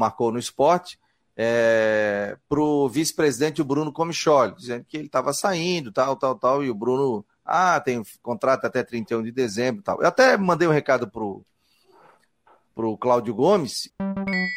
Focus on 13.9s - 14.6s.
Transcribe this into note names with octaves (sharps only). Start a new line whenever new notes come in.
G3
G3
G3 C#7
F#3 B6